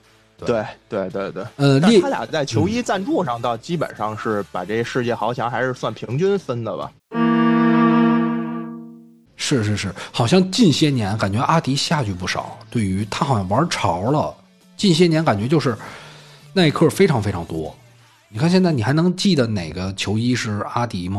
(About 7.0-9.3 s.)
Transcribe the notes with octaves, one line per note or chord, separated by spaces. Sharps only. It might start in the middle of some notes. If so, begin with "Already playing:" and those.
E3 A#3